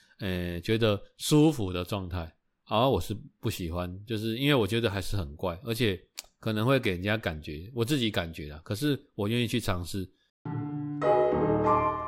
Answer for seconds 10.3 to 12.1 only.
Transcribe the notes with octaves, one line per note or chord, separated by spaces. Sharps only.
D3
F#4 G#4 B4 D#5
D#1 D#4
D#5 A5 C6 D6